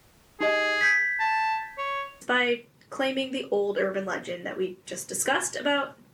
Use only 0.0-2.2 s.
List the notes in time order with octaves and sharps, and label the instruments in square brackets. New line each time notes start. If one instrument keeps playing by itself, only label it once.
[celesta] D#4 G4 D#5 [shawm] G#4
[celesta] G6 G#6 B6
[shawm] A5
C#5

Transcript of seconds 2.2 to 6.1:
by claiming the old urban legend that we just discussed about